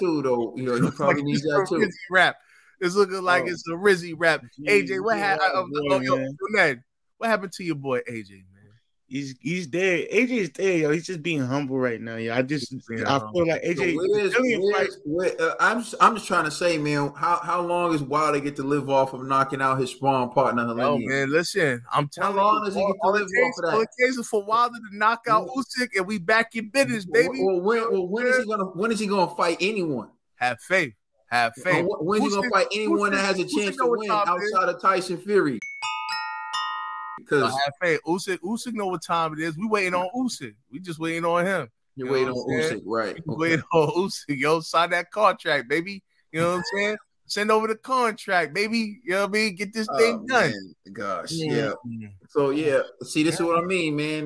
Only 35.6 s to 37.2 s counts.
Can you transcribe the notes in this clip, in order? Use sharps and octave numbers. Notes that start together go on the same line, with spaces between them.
C#7
A5 B5 D#6 E7
A5 F6 A#6
B5 C6 D#6 A#6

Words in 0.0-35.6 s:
too, though. You know, he probably needs that too. Rap. It's looking like oh. it's a Rizzy rap. AJ, what happened? Uh, oh, what happened to your boy AJ? He's he's there. AJ's there, yo. He's just being humble right now, yo. I just yeah. I feel like AJ. So where's, where's, uh, I'm just, I'm just trying to say, man. How how long is Wilder get to live off of knocking out his spawn partner? Oh man, listen. I'm telling how long you, does he get to live off of that? All it takes is for Wilder to knock out Usyk, and we back in business, baby. Well, when, well, when is he gonna when is he gonna fight anyone? Have faith. Have faith. When's he gonna fight anyone that has a chance to win outside of Tyson Fury?